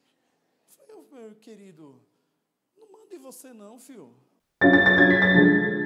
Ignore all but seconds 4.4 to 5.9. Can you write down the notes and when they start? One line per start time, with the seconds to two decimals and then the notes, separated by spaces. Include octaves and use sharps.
4.61 F#3 C#4 F4 A6
4.73 A6
4.86 A6
4.98 F#3 C#4 F4 G#6
5.10 B6
5.22 A6
5.34 D3 F3 G#3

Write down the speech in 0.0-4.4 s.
Eu falei, meu querido, não mande você não, filho.